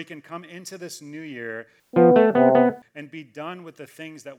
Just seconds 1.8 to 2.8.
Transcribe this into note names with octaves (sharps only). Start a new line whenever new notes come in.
F3 B3
A3
C3 B3
B3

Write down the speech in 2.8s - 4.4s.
and be done with the things that